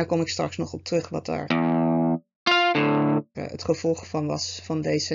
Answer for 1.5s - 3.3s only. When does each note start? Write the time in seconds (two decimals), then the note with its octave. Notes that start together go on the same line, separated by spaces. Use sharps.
1.51 E2
2.47 F4 F5
2.75 A2 D3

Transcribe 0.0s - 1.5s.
daar kom ik straks nog op terug wat daar